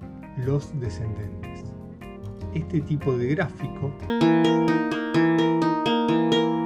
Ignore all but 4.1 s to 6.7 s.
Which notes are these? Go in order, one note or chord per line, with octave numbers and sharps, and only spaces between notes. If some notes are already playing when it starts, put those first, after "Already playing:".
Already playing: A#3
E3
A#4
D#4
A#3
E3
A#4
D#4
A#3
E3
A#4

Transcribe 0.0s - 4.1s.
los descendentes. Este tipo de gráfico